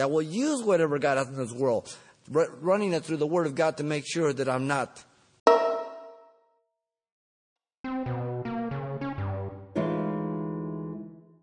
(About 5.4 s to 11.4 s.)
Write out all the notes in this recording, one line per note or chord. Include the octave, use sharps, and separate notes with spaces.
A#4 E5
C4
B2
A#3
C#3
C#4
G2
D2 E3 G#3 D#4 F4 C#5